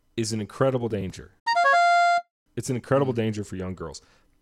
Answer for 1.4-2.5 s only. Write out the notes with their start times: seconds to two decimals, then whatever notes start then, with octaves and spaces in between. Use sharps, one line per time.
1.47 A#5
1.56 F5
1.64 C#5
1.73 F5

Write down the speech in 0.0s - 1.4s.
is an incredible danger.